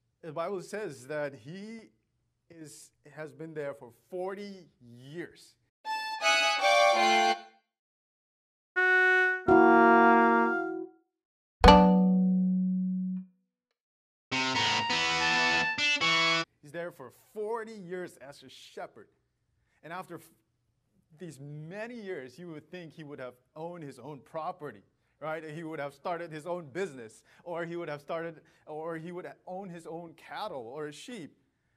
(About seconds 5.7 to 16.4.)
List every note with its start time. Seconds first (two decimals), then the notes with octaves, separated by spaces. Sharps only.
5.86 A5
6.22 E5 G#5 D#6 F#6 C#7
6.60 D5 F5 G5 C#6 D6
6.96 A3 F4 G5 F#6 C7
8.77 F#4
9.48 A#3 E4 F#4 F5
11.64 F#3 B3 D4
14.32 C3
14.55 A2 B3 A#5
14.90 E3 B3
15.21 A5
15.78 D4
16.01 E3 C#6